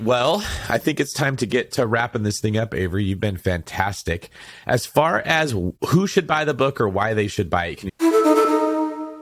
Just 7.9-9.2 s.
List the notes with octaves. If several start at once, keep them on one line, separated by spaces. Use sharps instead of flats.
E4
A4
D#4
A4
D#4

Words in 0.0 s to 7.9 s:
Well, I think it's time to get to wrapping this thing up, Avery. You've been fantastic. As far as who should buy the book or why they should buy it, can